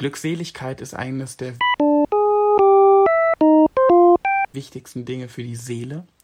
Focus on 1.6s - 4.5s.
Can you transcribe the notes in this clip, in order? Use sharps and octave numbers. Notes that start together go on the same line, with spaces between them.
B5
D4
G#4
G4
E5
D#4
C5
F4
G5